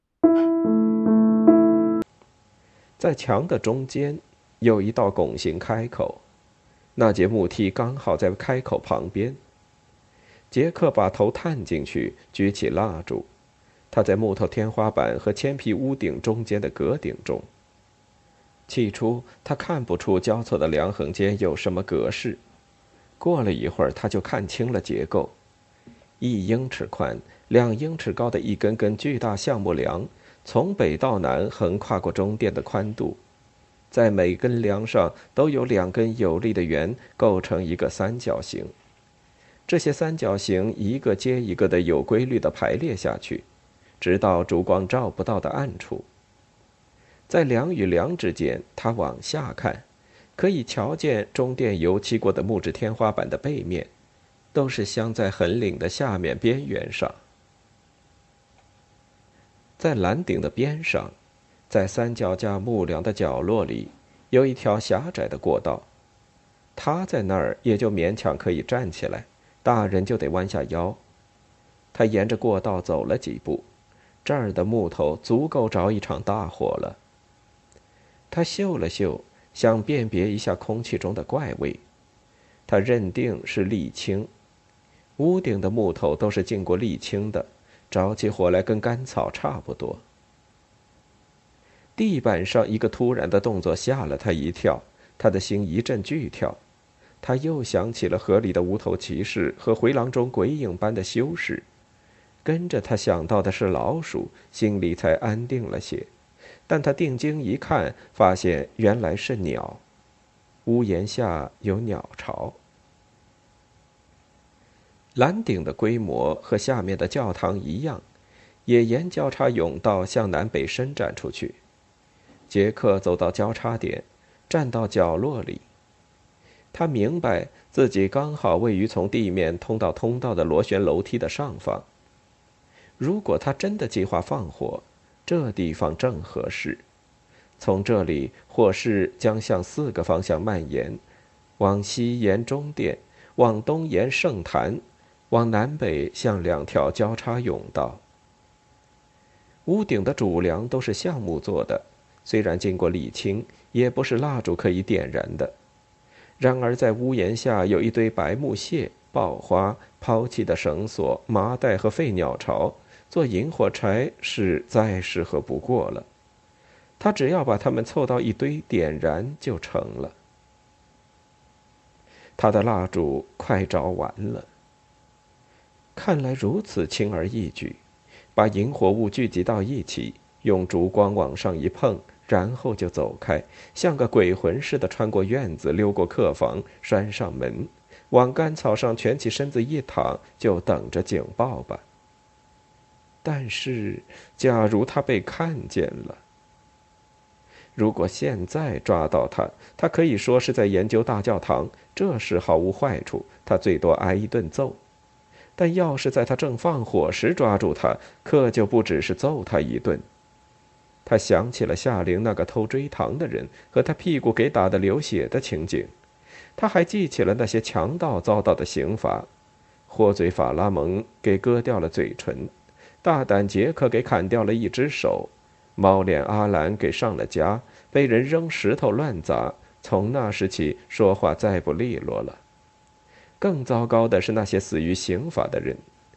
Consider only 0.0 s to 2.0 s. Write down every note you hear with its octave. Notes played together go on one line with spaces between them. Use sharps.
E4
A3
A3
E4